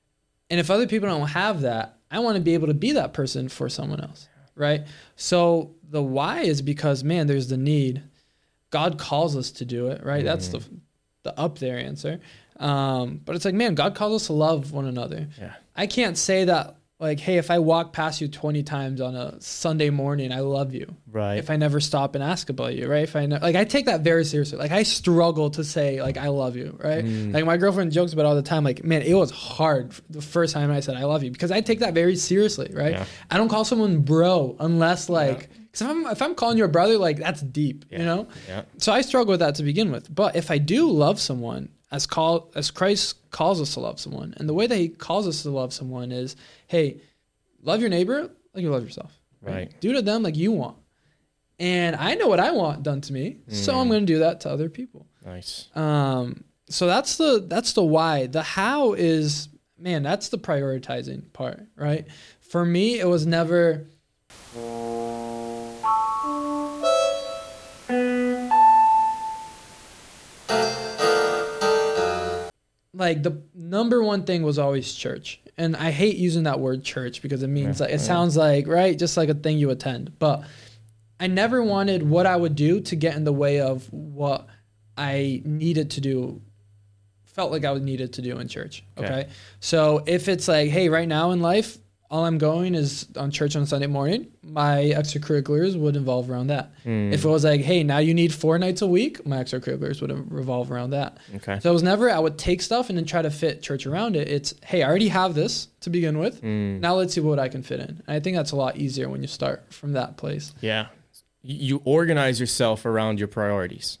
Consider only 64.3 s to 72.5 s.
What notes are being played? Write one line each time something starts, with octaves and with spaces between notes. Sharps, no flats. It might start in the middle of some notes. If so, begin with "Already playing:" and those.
A#2
A5 C#6 E6
D4
C5 C#5 E5
B3
A5
C3 F#3 A3 A#3
C5
D3 D#3 F3 A#3 B3
D#3 G3 A4
F2 F#3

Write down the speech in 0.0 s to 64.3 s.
And if other people don't have that, I want to be able to be that person for someone else, right? So the why is because man, there's the need. God calls us to do it, right? That's the the up there answer. Um, but it's like, man, God calls us to love one another. Yeah. I can't say that like, hey, if I walk past you 20 times on a Sunday morning, I love you. Right. If I never stop and ask about you, right? If I know, like, I take that very seriously. Like, I struggle to say like I love you, right? Mm. Like my girlfriend jokes about all the time. Like, man, it was hard the first time I said I love you because I take that very seriously, right? Yeah. I don't call someone bro unless like, because if I'm if I'm calling you a brother, like that's deep, you know. Yeah. So I struggle with that to begin with. But if I do love someone, as call as Christ calls us to love someone, and the way that He calls us to love someone is, hey, love your neighbor like you love yourself. Right. Do to them like you want. And I know what I want done to me, so Mm. I'm going to do that to other people. Nice. Um, so that's the that's the why. The how is man, that's the prioritizing part, right? For me, it was never